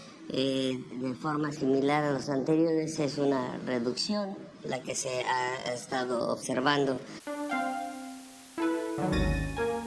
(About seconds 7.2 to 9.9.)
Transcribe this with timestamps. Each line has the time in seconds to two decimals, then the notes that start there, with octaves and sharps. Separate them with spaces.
7.27 D4
7.49 C4 F5 G5
8.58 E4 A4 B4
8.98 D3 D#3 F#3
9.11 G#1 D#2 C#4 A6 A#6 D#7
9.57 A#3 A#4 G#5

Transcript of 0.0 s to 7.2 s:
Eh, de forma similar a los anteriores, es una reducción la que se ha estado observando